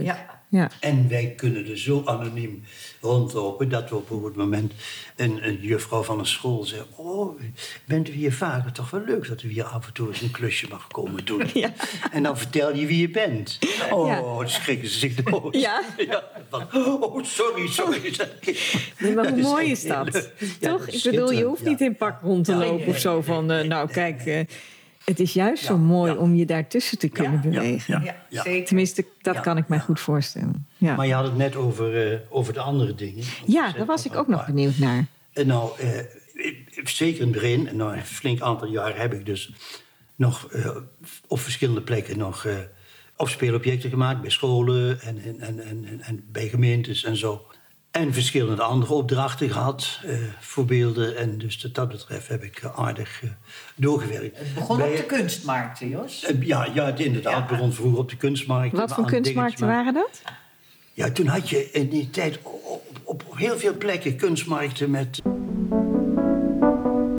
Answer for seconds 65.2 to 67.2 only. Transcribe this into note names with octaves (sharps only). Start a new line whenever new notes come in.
G3 B3
F#3 A3
A3 C#4
B3 D4
C#4 E4
B3 D4
B3 D4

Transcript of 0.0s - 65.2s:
Ja. Ja. En wij kunnen er zo anoniem rondlopen dat we op een goed moment een, een juffrouw van een school zegt: Oh, bent u hier vaker? Toch wel leuk dat u hier af en toe eens een klusje mag komen doen. Ja. En dan vertel je wie je bent. Oh, Ja. dan schrikken ze zich dood. Ja. van, oh, sorry, sorry. Nee, maar hoe mooi is dat? Ja, Toch? ik bedoel, je hoeft ja. niet in pak rond te Ja. lopen of zo van, eh, nou kijk, eh, het is juist zo mooi ja. om je daartussen te kunnen ja, bewegen. ja. Ja, zeker. Tenminste, dat Ja, kan ik mij ja. goed voorstellen. Ja, Maar je had het net over, eh, over de andere dingen. ja daar was ik ook nog benieuwd naar. En nou, eh, ik- zeker in het begin, en nou een flink aantal jaar heb ik dus nog eh, op verschillende plekken nog eh afspeelobjecten gemaakt. Bij scholen en, en, en, en, en- en bij gemeentes en zo. En verschillende andere opdrachten gehad, eh, voorbeelden. En dus wat dat betreft heb ik eh, aardig eh, doorgewerkt. Het begon Bij- op de kunstmarkten, Jos. Ja, ja, het inderdaad. Ja. Begon vroeger op de kunstmarkt. Wat voor kunstmarkten waren dat? Ja, toen had je in die tijd op, op heel veel plekken kunstmarkten met...